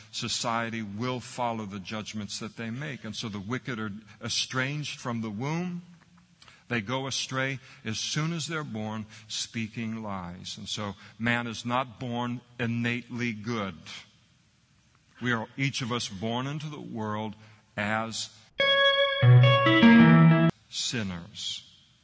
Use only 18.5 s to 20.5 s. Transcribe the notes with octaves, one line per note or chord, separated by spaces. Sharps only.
C#5
B2
C#5
E4
A#3
E3
E4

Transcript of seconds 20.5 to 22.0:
sinners.